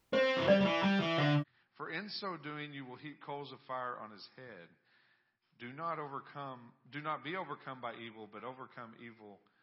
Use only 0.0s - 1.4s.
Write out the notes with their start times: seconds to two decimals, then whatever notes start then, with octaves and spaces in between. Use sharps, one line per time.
0.13 C4 C5
0.36 E3
0.47 G3 D5
0.61 G3
0.65 E3
0.83 G3
1.00 E3
1.18 D3 E5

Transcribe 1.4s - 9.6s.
For in so doing you will heap coals of fire on his head. Do not overcome, do not be overcome by evil, but overcome evil